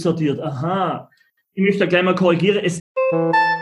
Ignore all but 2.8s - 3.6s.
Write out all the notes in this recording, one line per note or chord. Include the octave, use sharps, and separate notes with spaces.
C5
E3
A5